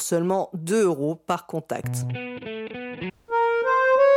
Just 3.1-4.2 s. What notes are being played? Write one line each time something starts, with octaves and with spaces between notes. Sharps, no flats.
A#4
C5
C#5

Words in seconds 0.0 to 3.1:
seulement 2 euros par contact.